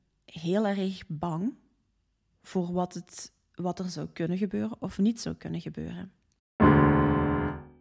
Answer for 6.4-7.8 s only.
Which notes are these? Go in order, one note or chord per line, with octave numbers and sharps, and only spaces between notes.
E1 D2 D3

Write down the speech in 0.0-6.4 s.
heel erg bang voor wat, het, wat er zou kunnen gebeuren of niet zou kunnen gebeuren.